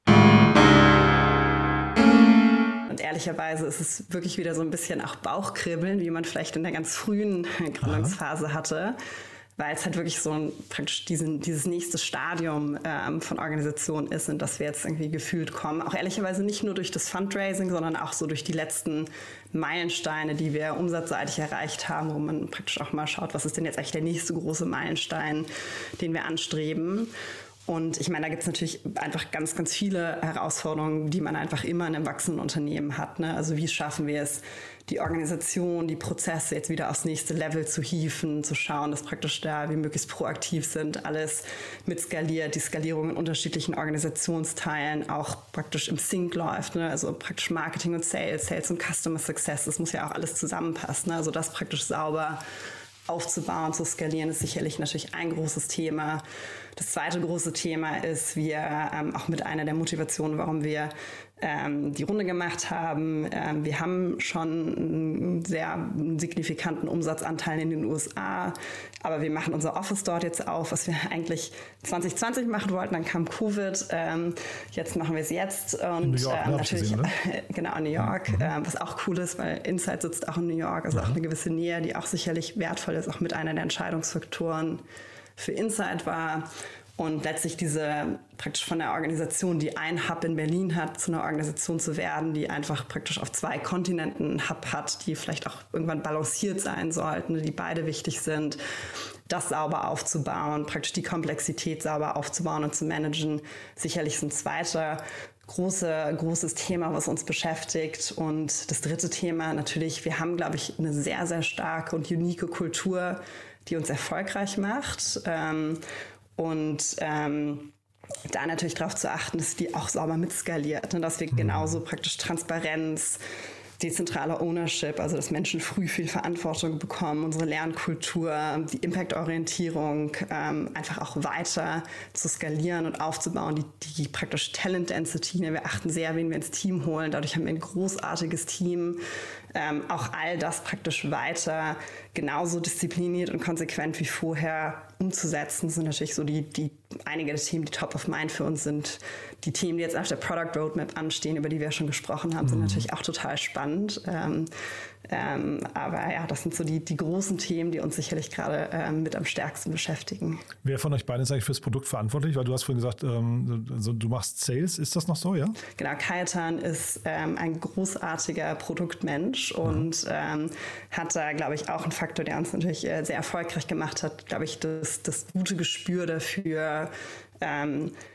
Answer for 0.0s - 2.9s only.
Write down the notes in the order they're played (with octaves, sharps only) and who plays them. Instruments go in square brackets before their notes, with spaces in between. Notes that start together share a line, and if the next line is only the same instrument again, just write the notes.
[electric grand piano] C2 F4 [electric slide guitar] A2 D#3 G#3
[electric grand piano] C#2 G#2 [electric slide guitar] D4 D#4 G4
[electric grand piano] A3 A#3 C#4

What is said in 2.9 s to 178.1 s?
Und ehrlicherweise ist es wirklich wieder so ein bisschen auch Bauchkribbeln, wie man vielleicht in der ganz frühen Gründungsphase hatte weil es halt wirklich so ein, praktisch diesen, dieses nächste Stadium ähm, von Organisation ist, in das wir jetzt irgendwie gefühlt kommen. Auch ehrlicherweise nicht nur durch das Fundraising, sondern auch so durch die letzten Meilensteine, die wir umsatzseitig erreicht haben, wo man praktisch auch mal schaut, was ist denn jetzt eigentlich der nächste große Meilenstein, den wir anstreben. Und ich meine, da gibt es natürlich einfach ganz, ganz viele Herausforderungen, die man einfach immer in einem wachsenden Unternehmen hat. Ne? Also wie schaffen wir es, die Organisation, die Prozesse jetzt wieder aufs nächste Level zu hieven, zu schauen, dass praktisch da wir möglichst proaktiv sind, alles mit skaliert, die Skalierung in unterschiedlichen Organisationsteilen auch praktisch im Sync läuft, ne? also praktisch Marketing und Sales, Sales und Customer Success, das muss ja auch alles zusammenpassen, ne? also das praktisch sauber aufzubauen, zu skalieren, ist sicherlich natürlich ein großes Thema. Das zweite große Thema ist, wir ähm, auch mit einer der Motivationen, warum wir ähm, die Runde gemacht haben. Ähm, wir haben schon einen sehr signifikanten Umsatzanteil in den USA, aber wir machen unser Office dort jetzt auf, was wir eigentlich 2020 machen wollten. Dann kam Covid. Ähm, jetzt machen wir es jetzt und in New York, ähm, natürlich gesehen, genau in New York, mhm. Ähm, was auch cool ist, weil Insight sitzt auch in New York, also mhm. auch eine gewisse Nähe, die auch sicherlich wertvoll ist, auch mit einer der Entscheidungsfaktoren für Insight war. Und letztlich diese praktisch von der Organisation, die ein Hub in Berlin hat, zu einer Organisation zu werden, die einfach praktisch auf zwei Kontinenten einen Hub hat, die vielleicht auch irgendwann balanciert sein sollten, die beide wichtig sind, das sauber aufzubauen, praktisch die Komplexität sauber aufzubauen und zu managen, sicherlich ist ein zweiter große, großes Thema, was uns beschäftigt. Und das dritte Thema natürlich, wir haben, glaube ich, eine sehr, sehr starke und unique Kultur, die uns erfolgreich macht. Ähm, und ähm, da natürlich darauf zu achten, dass die auch sauber mitskaliert und dass wir mhm. genauso praktisch Transparenz, dezentrale Ownership, also dass Menschen früh viel Verantwortung bekommen, unsere Lernkultur, die Impact-Orientierung ähm, einfach auch weiter zu skalieren und aufzubauen, die, die praktisch Talent Density. Ne? Wir achten sehr, wen wir ins Team holen. Dadurch haben wir ein großartiges Team. Ähm, auch all das praktisch weiter genauso diszipliniert und konsequent wie vorher umzusetzen, sind natürlich so die, die einige der Themen, die top of mind für uns sind. Die Themen, die jetzt auf der Product Roadmap anstehen, über die wir schon gesprochen haben, sind mhm. natürlich auch total spannend. Ähm, ähm, aber ja, das sind so die, die großen Themen, die uns sicherlich gerade ähm, mit am stärksten beschäftigen. Wer von euch beiden ist eigentlich fürs Produkt verantwortlich? Weil du hast vorhin gesagt, ähm, also du machst Sales. Ist das noch so, ja? Genau, Kajetan ist ähm, ein großartiger Produktmensch mhm. und ähm, hat da, glaube ich, auch einen Faktor, der uns natürlich äh, sehr erfolgreich gemacht hat, glaube ich, das, das gute Gespür dafür, ähm,